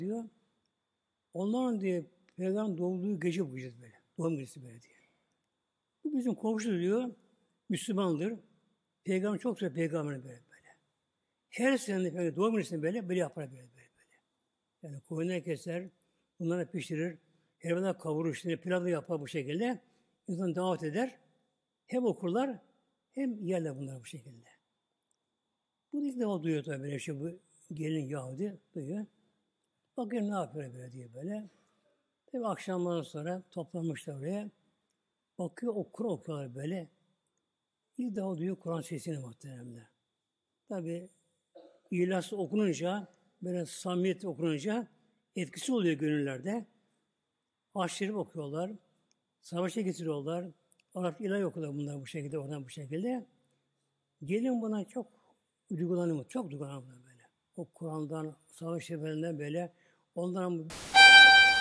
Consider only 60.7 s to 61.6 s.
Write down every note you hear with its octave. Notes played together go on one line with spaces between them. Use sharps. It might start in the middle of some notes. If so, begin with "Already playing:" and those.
G5